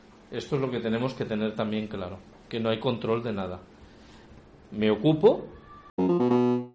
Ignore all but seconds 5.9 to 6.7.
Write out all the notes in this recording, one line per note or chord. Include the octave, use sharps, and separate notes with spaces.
F#2
F3
B2
B2